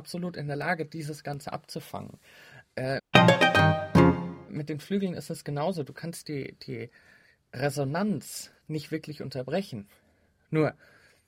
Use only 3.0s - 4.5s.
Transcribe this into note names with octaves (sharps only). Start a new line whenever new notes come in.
C2 A#2 F3 D#5 G5
C#5 F5
D#5 G5
G2 D#3 D#5 G5
F2 C#3 F3